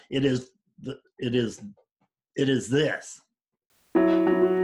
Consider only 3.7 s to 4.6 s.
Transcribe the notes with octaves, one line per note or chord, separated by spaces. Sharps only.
F#3 E4
F#3
E4
F#4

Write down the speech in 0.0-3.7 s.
It is the. It is. It is this.